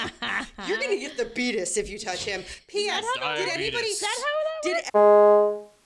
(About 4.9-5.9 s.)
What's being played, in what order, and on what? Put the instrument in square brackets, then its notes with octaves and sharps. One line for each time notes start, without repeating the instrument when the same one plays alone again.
[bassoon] G#3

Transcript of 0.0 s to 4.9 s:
you're gonna get the beatus if you touch him. P.S. Did anybody that how that did works?